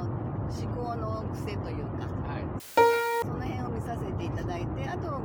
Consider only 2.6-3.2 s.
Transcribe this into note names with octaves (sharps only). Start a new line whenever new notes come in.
A#4